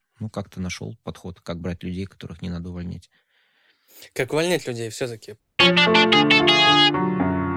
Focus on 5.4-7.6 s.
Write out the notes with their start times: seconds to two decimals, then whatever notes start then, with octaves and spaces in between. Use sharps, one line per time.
5.60 F3 C#4
5.78 D4
5.87 A3
5.95 D4
6.13 D3 G#4
6.31 A4
6.40 F4
6.49 G#4
6.67 D3
6.94 F#3
7.20 F#2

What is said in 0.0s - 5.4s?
ну, как-то нашел подход, как брать людей, которых не надо увольнять. Как увольнять людей все-таки?